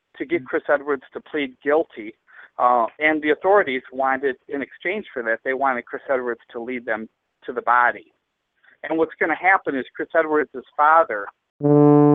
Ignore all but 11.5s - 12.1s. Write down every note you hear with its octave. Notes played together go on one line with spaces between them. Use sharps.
D3